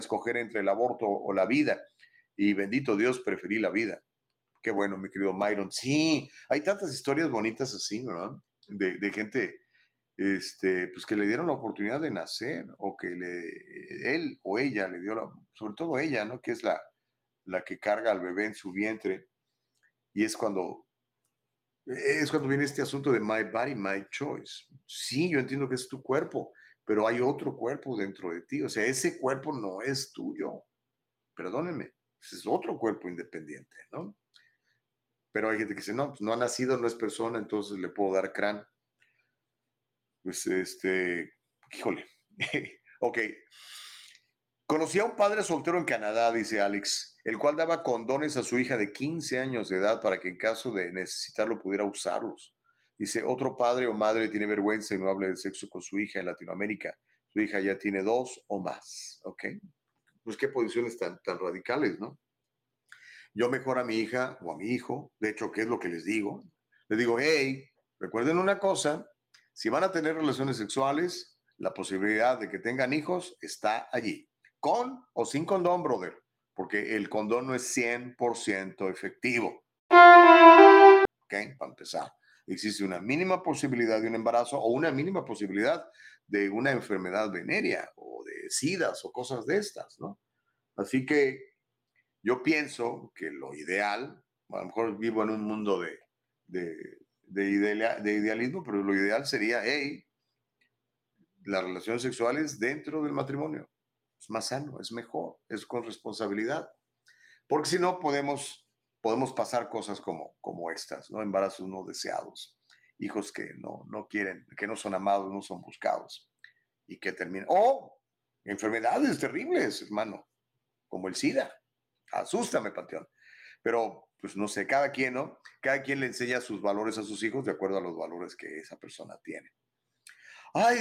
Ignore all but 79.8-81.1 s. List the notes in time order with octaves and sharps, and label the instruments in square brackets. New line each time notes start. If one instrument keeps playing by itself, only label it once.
[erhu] F4
E4
G4